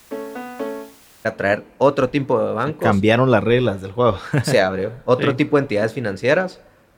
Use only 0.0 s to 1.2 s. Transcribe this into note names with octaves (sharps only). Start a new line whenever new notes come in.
A3 C#4
B3
A3 C#4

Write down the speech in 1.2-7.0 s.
a traer otro tipo de bancos. Cambiaron las reglas del juego. Se abrió. Otro Sí. tipo de entidades financieras.